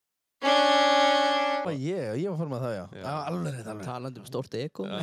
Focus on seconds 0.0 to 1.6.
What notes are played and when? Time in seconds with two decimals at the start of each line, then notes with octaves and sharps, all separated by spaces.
0.42 C#4 D4